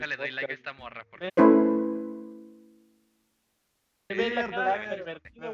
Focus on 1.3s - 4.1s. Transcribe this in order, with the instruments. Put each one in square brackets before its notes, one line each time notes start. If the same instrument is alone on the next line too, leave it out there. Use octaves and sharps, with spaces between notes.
[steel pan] A3 C#4 E4 B4 C5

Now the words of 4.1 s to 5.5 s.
de divertido,